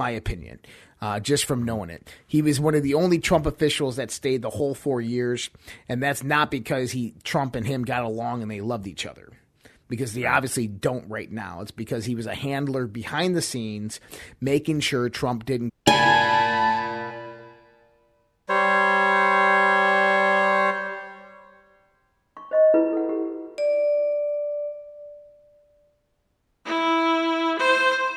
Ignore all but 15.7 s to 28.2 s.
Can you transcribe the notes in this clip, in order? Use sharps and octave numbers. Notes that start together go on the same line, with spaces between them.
A#4 D5 G#5 A5 B5
G3 C5 C#5
C#6
C5 D#5 C#6
E4 F4 G#4 B4
A4 F#5
G4
D5
E4
C5